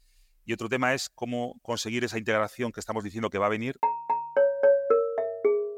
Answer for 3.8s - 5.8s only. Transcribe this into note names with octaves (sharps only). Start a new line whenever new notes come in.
A#5
A#5
C#5
C#5
A#4
E5
G#4